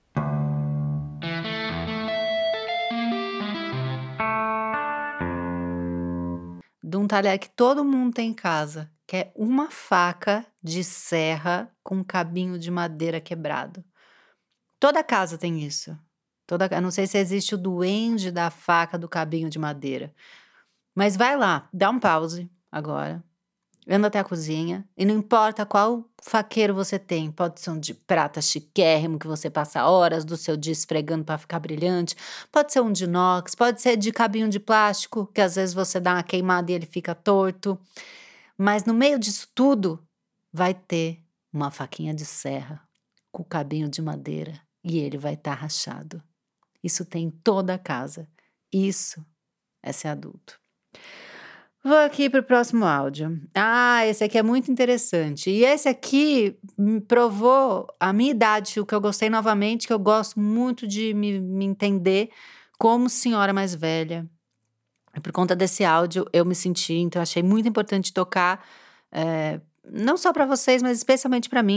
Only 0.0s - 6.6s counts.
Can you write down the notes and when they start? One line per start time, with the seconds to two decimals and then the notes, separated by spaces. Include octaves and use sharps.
0.17 D2
1.23 E3
1.44 A3
1.69 E2
1.87 A3
2.08 E5
2.54 A4
2.68 F5
2.91 A#3
3.12 G4
3.40 G#3
3.54 E4
3.72 C3
4.20 A3
4.74 D4
5.21 F2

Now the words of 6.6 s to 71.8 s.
de um talher que todo mundo tem em casa, que é uma faca de serra com um cabinho de madeira quebrado. Toda casa tem isso. Toda, não sei se existe o duende da faca do cabinho de madeira. Mas vai lá, dá um pause agora. Anda até a cozinha e não importa qual faqueiro você tem, pode ser um de prata chiquérrimo que você passa horas do seu dia esfregando para ficar brilhante, pode ser um de inox, pode ser de cabinho de plástico, que às vezes você dá uma queimada e ele fica torto. Mas no meio disso tudo vai ter uma faquinha de serra com cabinho de madeira e ele vai estar tá rachado. Isso tem em toda a casa. Isso é ser adulto. Vou aqui para o próximo áudio. Ah, esse aqui é muito interessante. E esse aqui provou a minha idade, o que eu gostei novamente, que eu gosto muito de me, me entender como senhora mais velha. E por conta desse áudio, eu me senti, então achei muito importante tocar, é, não só para vocês, mas especialmente para mim.